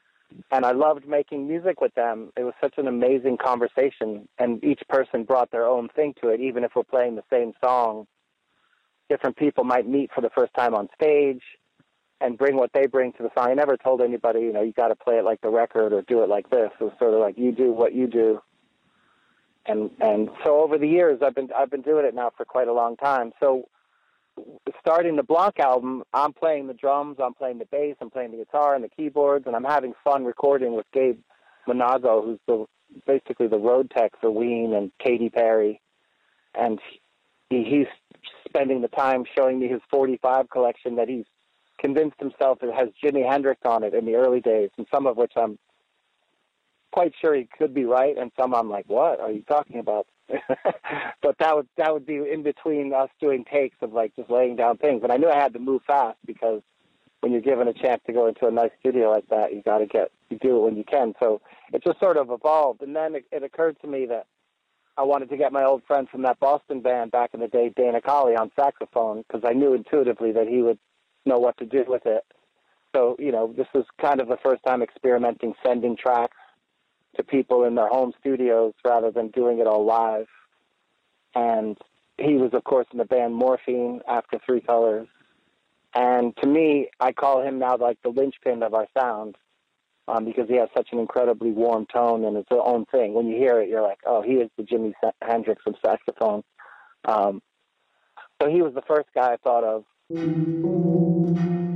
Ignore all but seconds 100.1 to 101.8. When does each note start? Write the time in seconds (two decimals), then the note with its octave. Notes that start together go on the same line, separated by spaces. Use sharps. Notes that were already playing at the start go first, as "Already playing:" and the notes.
Already playing: E3
100.23 D#3
100.43 E3
100.64 F#3
100.73 F3
100.82 E3
100.93 F3
101.23 F3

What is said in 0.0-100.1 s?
and I loved making music with them. It was such an amazing conversation, and each person brought their own thing to it. Even if we're playing the same song, different people might meet for the first time on stage and bring what they bring to the song. I never told anybody, you know, you got to play it like the record or do it like this. It was sort of like you do what you do. And and so over the years, I've been I've been doing it now for quite a long time. So starting the Blanc album, I'm playing the drums, I'm playing the bass, I'm playing the guitar and the keyboards, and I'm having fun recording with Gabe Monago, who's the basically the road tech for Ween and Katy Perry, and he, he's spending the time showing me his 45 collection that he's convinced himself it has Jimi Hendrix on it in the early days, and some of which I'm quite sure he could be right, and some I'm like, what are you talking about? but that would that would be in between us doing takes of like just laying down things. And I knew I had to move fast because when you're given a chance to go into a nice studio like that, you got to get you do it when you can. So it just sort of evolved, and then it, it occurred to me that I wanted to get my old friend from that Boston band back in the day, Dana Colley, on saxophone because I knew intuitively that he would know what to do with it. So you know, this was kind of the first time experimenting, sending tracks to people in their home studios rather than doing it all live. And he was, of course, in the band Morphine after Three Colors. And to me, I call him now like the linchpin of our sound um, because he has such an incredibly warm tone and it's his own thing. When you hear it, you're like, oh, he is the Jimi Hendrix of saxophone. Um, so he was the first guy I thought of